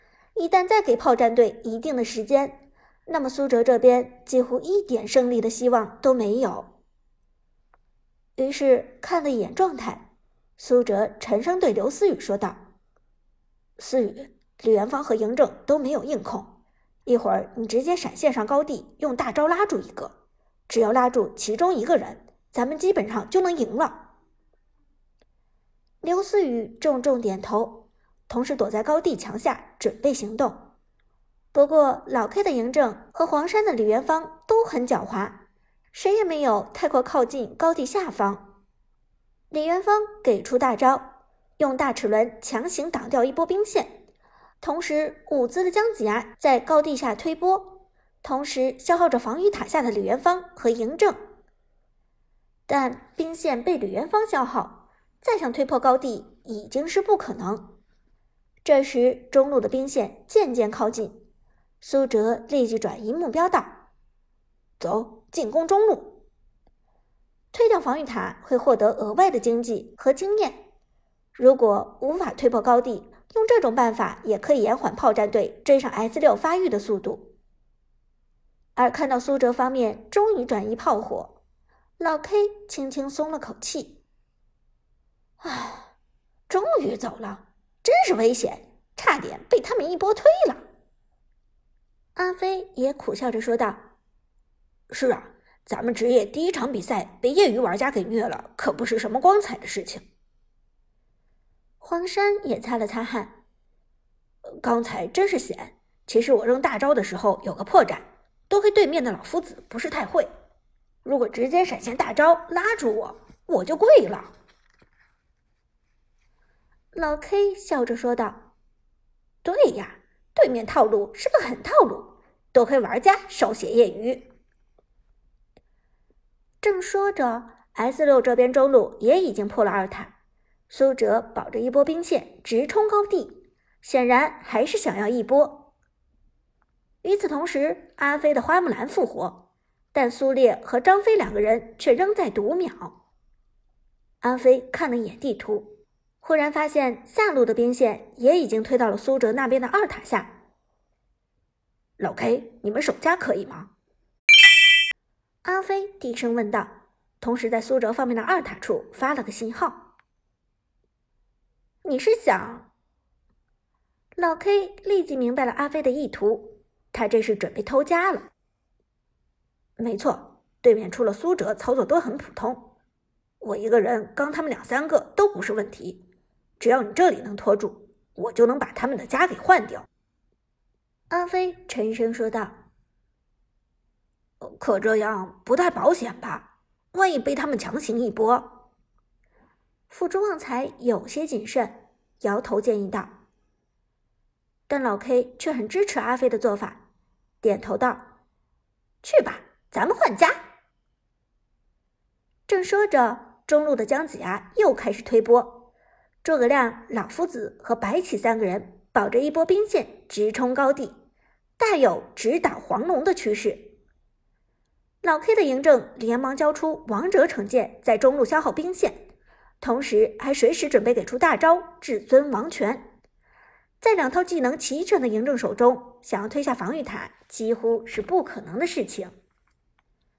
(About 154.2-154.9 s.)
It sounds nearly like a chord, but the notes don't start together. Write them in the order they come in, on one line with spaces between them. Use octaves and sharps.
D7 G7 E7 B6